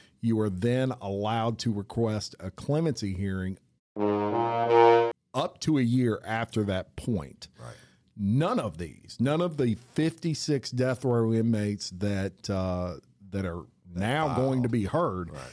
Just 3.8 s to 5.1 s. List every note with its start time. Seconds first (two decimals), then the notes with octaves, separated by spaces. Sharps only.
3.97 G#2
4.31 A#2
4.66 A#2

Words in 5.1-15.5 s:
up to a year after that point. Right. None of these, none of the 56 death row inmates that uh, that are now going to be heard